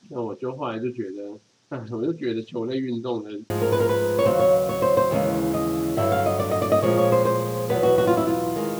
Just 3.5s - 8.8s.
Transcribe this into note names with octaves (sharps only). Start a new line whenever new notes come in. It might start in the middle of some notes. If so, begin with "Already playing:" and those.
Already playing: G#2 F3 G#3
A#4
B4
A#4
B4
C#5
D#2 C#3 F#3 C5
C#5
C#5
C5
C5
D#2 C#3 E3 G#3
D#5
G2 D3 F#3 E5
F5
D#5
D5
D#5
D5
D#5
A#2 F3 G#3 C#5
C#5
C5
C5
E2 B2 F#3 B4
F#4
F#4
F4
E4
F4
D#3 G#3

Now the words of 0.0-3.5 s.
那我就后来就觉得，哎， 我就觉得球类运动的，